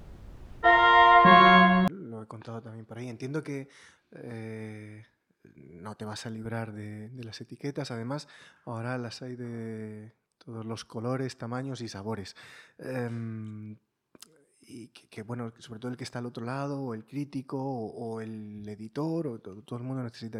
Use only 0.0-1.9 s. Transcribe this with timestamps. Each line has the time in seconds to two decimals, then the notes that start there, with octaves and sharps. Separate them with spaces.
0.64 F4 A#4 F5
1.25 F#3 C#5